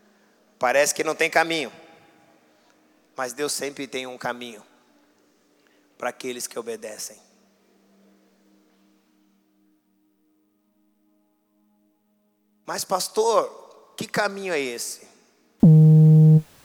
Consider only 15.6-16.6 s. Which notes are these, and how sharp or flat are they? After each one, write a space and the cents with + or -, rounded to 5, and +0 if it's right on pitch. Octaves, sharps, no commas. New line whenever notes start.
D#3 +5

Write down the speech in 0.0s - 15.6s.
Parece que não tem caminho. Mas Deus sempre tem um caminho para aqueles que obedecem. Mas, pastor, que caminho é esse?